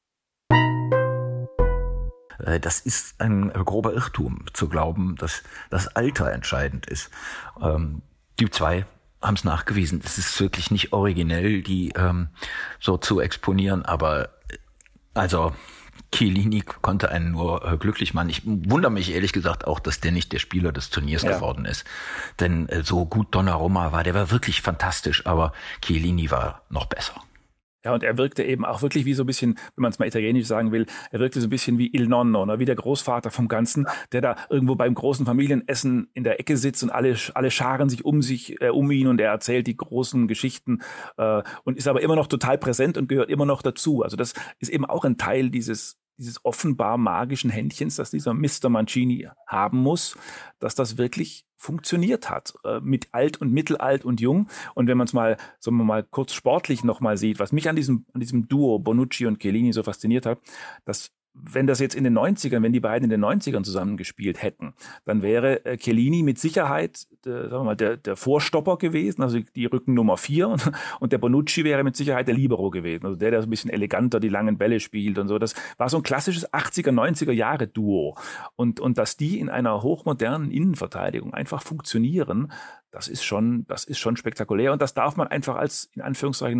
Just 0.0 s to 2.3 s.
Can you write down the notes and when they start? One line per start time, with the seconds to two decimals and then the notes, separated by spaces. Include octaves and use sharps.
0.50 B2 D#4 A#5 B5
0.92 C5
1.59 F1 B4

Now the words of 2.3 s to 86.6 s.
das ist ein grober Irrtum zu glauben, dass das Alter entscheidend ist. Ähm, die zwei haben es nachgewiesen. Es ist wirklich nicht originell, die ähm, so zu exponieren, aber also Chiellini konnte einen nur äh, glücklich machen. Ich wundere mich ehrlich gesagt auch, dass der nicht der Spieler des Turniers ja. geworden ist. Denn äh, so gut Donnarumma war, der war wirklich fantastisch, aber Chiellini war noch besser. Ja, und er wirkte eben auch wirklich wie so ein bisschen, wenn man es mal italienisch sagen will, er wirkte so ein bisschen wie Il Nonno, ne? wie der Großvater vom Ganzen, der da irgendwo beim großen Familienessen in der Ecke sitzt und alle, alle scharen sich um sich, äh, um ihn und er erzählt die großen Geschichten äh, und ist aber immer noch total präsent und gehört immer noch dazu. Also das ist eben auch ein Teil dieses dieses offenbar magischen Händchens, das dieser Mr. Mancini haben muss, dass das wirklich funktioniert hat äh, mit alt und mittelalt und jung. Und wenn man es mal, sagen wir mal, kurz sportlich nochmal sieht, was mich an diesem, an diesem Duo Bonucci und Chiellini so fasziniert hat, dass wenn das jetzt in den 90ern, wenn die beiden in den 90ern zusammengespielt hätten, dann wäre äh, Chiellini mit Sicherheit der, sagen wir mal, der, der Vorstopper gewesen, also die Rückennummer vier und, und der Bonucci wäre mit Sicherheit der Libero gewesen, also der, der so ein bisschen eleganter die langen Bälle spielt und so. Das war so ein klassisches 80er, 90er Jahre Duo. Und, und dass die in einer hochmodernen Innenverteidigung einfach funktionieren, das ist schon, das ist schon spektakulär und das darf man einfach als in Anführungszeichen